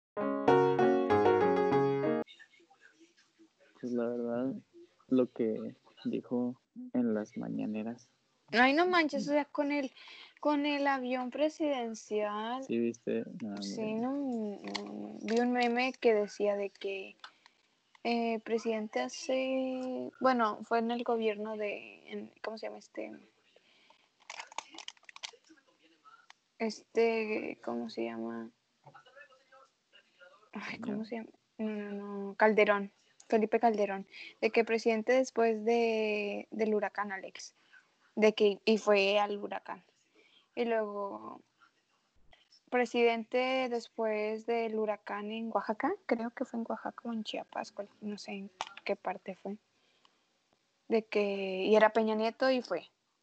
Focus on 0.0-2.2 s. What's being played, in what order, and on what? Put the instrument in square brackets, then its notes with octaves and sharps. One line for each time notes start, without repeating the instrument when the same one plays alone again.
[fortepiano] G#3 C#4
C#3 F#4 A#4
A#3 C#4 F#4
G#2 G#4
F#4 A#4
F#3 C#4 G#4
G#4
C#3 G#4
A#3 D#4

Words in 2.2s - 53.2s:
Pues la verdad, lo que dijo en las mañaneras. Ay, no manches, o sea, con el, con el avión presidencial. ¿Sí viste? No, Sí, no, vi un meme que decía de que eh, presidente hace, bueno, fue en el gobierno de, en- ¿cómo se llama este? Este, ¿cómo se llama? Ay, ¿cómo se llama? No, no, no, Calderón, Felipe Calderón, de que presidente después de, del huracán Alex, de que, y fue al huracán. Y luego presidente después del huracán en Oaxaca, creo que fue en Oaxaca o en Chiapas, no sé en qué parte fue. De que, y era Peña Nieto y fue.